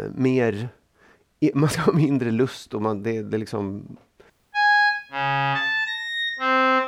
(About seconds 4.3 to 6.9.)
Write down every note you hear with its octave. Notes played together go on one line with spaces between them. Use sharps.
G#5
C#3
A5
A#6
C4